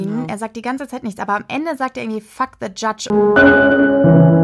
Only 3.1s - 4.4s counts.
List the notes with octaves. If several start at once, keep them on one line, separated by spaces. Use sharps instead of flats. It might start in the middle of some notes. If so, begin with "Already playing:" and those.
Already playing: G#3
C#4 F#6
C#4
E3